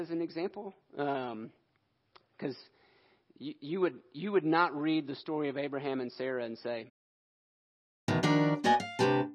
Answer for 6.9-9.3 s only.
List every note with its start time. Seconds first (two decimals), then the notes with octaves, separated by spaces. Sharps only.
8.08 E2 B2 D#3
8.23 D#3 F3 D4 F#4 A#4 D5
8.64 A#3 B3 F#4 D5 D#5 G#5
8.80 F5
8.99 D2 C3 D#3 G4 B4 A5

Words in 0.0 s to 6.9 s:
as an example, because um, you, you, would you would not read the story of Abraham and Sarah and say,